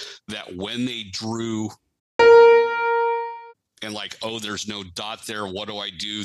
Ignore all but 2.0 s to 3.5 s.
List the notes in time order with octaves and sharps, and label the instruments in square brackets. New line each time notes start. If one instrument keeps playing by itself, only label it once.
[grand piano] A#4